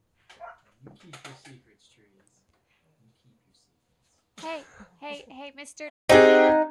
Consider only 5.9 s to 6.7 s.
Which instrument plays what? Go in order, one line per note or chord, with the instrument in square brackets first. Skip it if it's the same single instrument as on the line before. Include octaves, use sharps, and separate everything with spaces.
[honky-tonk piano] C4 G4 G#4 [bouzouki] D#4 F#5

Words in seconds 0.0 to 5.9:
You keep your secrets, trees. You keep your secrets. Hey, hey, hey, Mr.